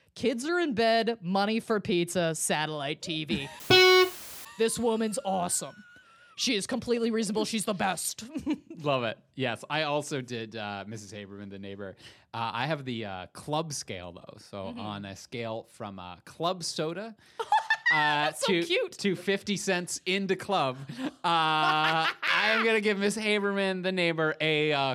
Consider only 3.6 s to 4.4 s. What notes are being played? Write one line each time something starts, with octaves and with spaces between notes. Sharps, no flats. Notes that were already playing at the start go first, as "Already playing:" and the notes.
F#4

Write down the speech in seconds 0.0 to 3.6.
kids are in bed, money for pizza, satellite TV.